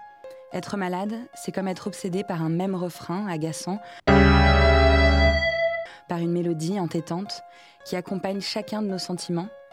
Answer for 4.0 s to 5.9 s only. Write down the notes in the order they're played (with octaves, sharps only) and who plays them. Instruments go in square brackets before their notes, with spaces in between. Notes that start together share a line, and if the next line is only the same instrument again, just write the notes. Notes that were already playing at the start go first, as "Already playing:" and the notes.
[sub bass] D2 [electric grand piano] C#3 G3 [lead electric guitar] E5